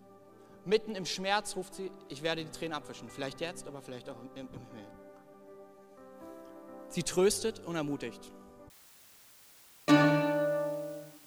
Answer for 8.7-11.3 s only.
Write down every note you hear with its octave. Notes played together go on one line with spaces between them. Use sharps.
D#3 D4 D5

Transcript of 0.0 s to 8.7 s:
Mitten im Schmerz ruft sie, ich werde die Tränen abwischen. Vielleicht jetzt, aber vielleicht auch im, im Himmel. Sie tröstet und ermutigt.